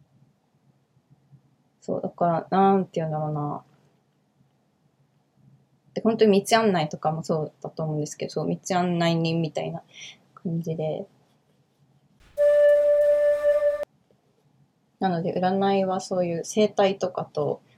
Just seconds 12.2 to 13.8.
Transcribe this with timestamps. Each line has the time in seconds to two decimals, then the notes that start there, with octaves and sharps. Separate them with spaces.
12.38 D5
12.70 D5
13.02 D5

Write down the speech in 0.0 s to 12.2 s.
そう、だから、なんて言うんだろうな。で、本当に道案内とかもそうだと思うんですけど、道案内人みたいな感じで。